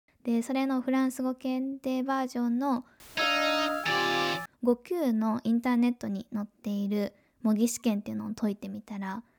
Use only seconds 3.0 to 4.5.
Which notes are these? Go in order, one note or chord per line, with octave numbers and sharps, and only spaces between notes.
D4 D#4 D#5 F5 E6 G#6
D#3 C4 F4 G4 D5 G#5 D6 A6